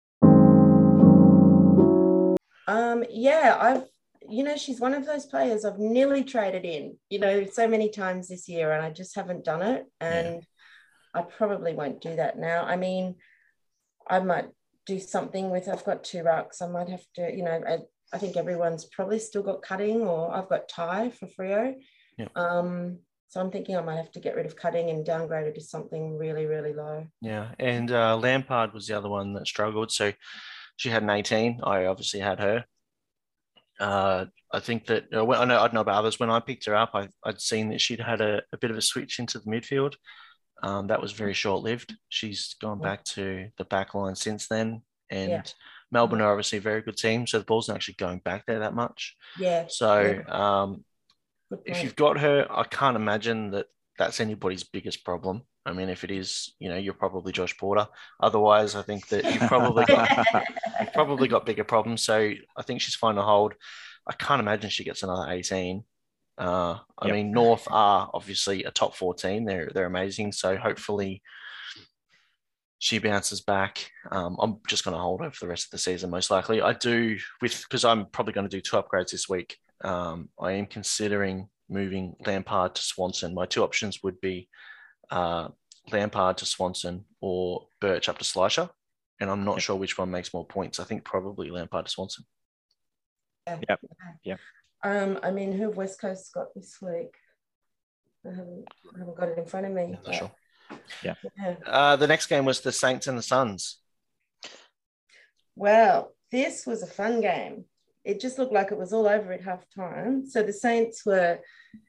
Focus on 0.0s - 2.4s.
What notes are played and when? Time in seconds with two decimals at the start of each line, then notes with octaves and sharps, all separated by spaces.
0.22 F#2 D#3 G#3 C4
0.99 F#2 D#3 G#3 C4
1.77 F#3 C#4 E4